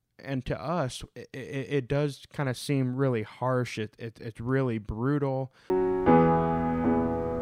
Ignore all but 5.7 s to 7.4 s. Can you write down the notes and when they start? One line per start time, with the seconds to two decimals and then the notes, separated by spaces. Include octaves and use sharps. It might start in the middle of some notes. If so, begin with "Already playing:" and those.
Already playing: F#3 C#4 F#4
6.06 E2 E3 B3 G#4
6.84 E2 E3 B3 G#4